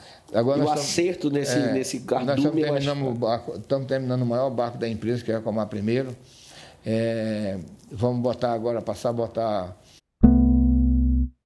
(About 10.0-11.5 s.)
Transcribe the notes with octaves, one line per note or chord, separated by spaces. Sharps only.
C2 A3 B3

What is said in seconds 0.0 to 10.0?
Agora e o acerto estamos, nesse, é, nesse cardume... Nós estamos terminando, barco, estamos terminando o maior barco da empresa, que é Comar Primeiro. É, vamos botar agora, passar a botar...